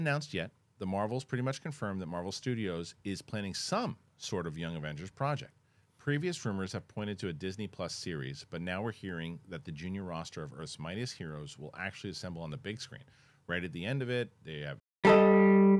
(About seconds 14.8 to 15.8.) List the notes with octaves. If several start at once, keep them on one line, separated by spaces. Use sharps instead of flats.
G3 A4 D#5